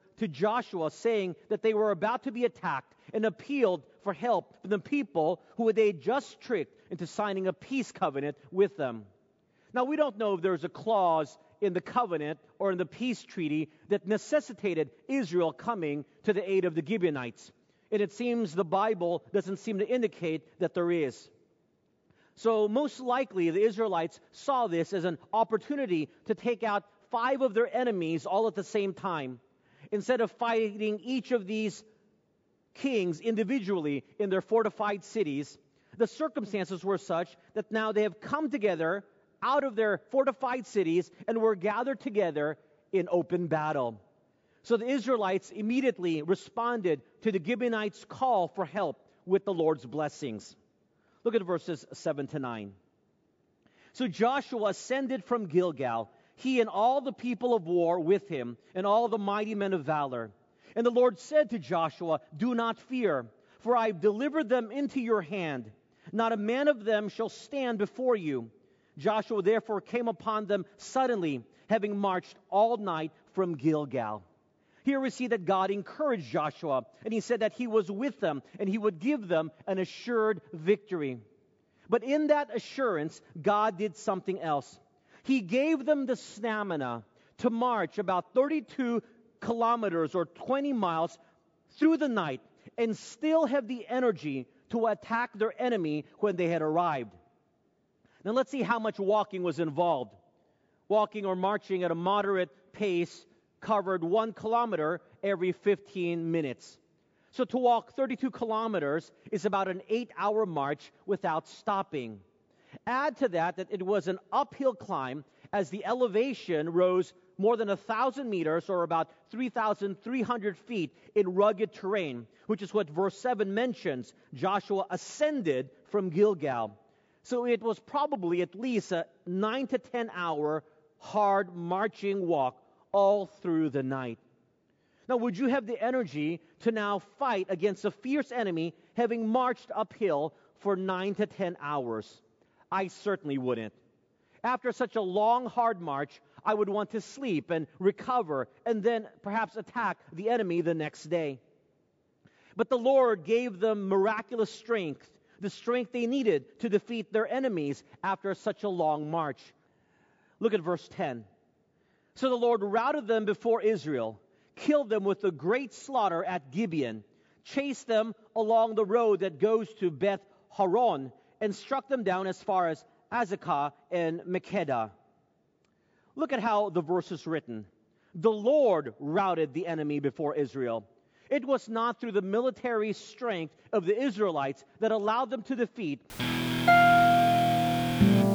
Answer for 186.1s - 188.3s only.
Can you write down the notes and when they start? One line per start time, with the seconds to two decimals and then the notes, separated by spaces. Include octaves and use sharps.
186.20 B2 E3
186.67 F5
188.00 A#2 G3 A3